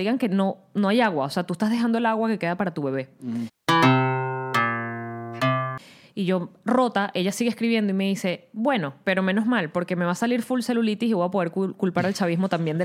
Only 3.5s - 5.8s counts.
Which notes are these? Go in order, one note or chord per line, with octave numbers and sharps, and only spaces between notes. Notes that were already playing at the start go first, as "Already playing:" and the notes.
E3
C3
A#2
C3